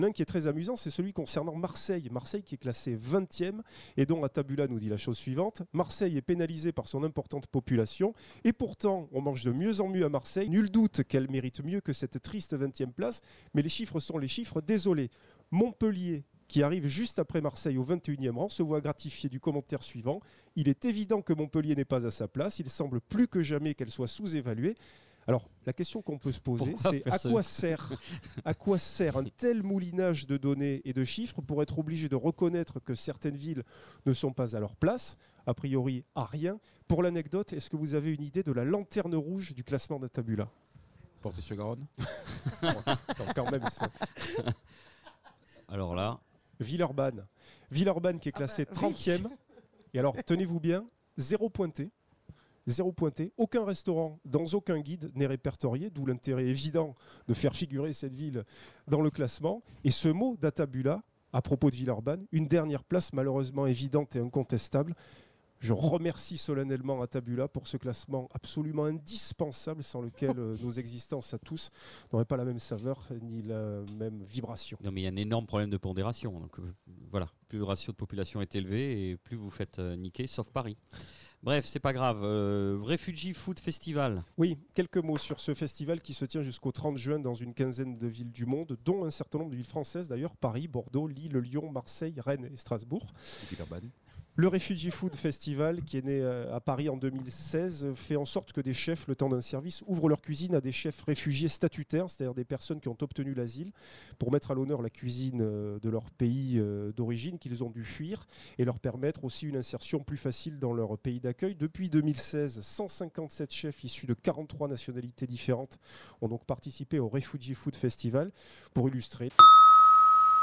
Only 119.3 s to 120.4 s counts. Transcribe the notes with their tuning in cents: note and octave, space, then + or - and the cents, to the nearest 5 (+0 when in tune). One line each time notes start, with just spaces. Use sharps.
D#6 +45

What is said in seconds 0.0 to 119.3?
a un qui est très amusant, c'est celui concernant Marseille. Marseille qui est classé 20e et dont Atabula nous dit la chose suivante. Marseille est pénalisée par son importante population et pourtant on mange de mieux en mieux à Marseille. Nul doute qu'elle mérite mieux que cette triste 20e place, mais les chiffres sont les chiffres. Désolé. Montpellier qui arrive juste après Marseille au 21e rang, se voit gratifié du commentaire suivant. Il est évident que Montpellier n'est pas à sa place. Il semble plus que jamais qu'elle soit sous-évaluée. Alors, la question qu'on peut se poser, c'est à quoi sert, à quoi sert un tel moulinage de données et de chiffres pour être obligé de reconnaître que certaines villes ne sont pas à leur place? A priori, à rien. Pour l'anecdote, est-ce que vous avez une idée de la lanterne rouge du classement d'Atabula? Porte-sur-Garonne. Non, quand même, ça. Alors là, Villeurbanne. Villeurbanne qui est classée Ah bah, oui. 30e. Et alors, tenez-vous bien, zéro pointé. Zéro pointé. Aucun restaurant dans aucun guide n'est répertorié, d'où l'intérêt évident de faire figurer cette ville dans le classement. Et ce mot d'Atabula, à propos de Villeurbanne, une dernière place malheureusement évidente et incontestable. Je remercie solennellement Atabula pour ce classement absolument indispensable sans lequel euh, nos existences à tous n'auraient pas la même saveur ni la même vibration. il y a un énorme problème de pondération. Donc euh, voilà, plus le ratio de population est élevé et plus vous faites euh, niquer, sauf Paris. Bref, c'est pas grave. Euh, Refugee Food Festival. Oui, quelques mots sur ce festival qui se tient jusqu'au 30 juin dans une quinzaine de villes du monde, dont un certain nombre de villes françaises d'ailleurs, Paris, Bordeaux, Lille, Lyon, Marseille, Rennes et Strasbourg. Le Refugee Food Festival, qui est né euh, à Paris en 2016, euh, fait en sorte que des chefs, le temps d'un service, ouvrent leur cuisine à des chefs réfugiés statutaires, c'est-à-dire des personnes qui ont obtenu l'asile, pour mettre à l'honneur la cuisine euh, de leur pays euh, d'origine qu'ils ont dû fuir et leur permettre aussi une insertion plus facile dans leur pays d'accueil. Depuis 2016, 157 chefs issus de 43 nationalités différentes ont donc participé au Refugee Food Festival pour illustrer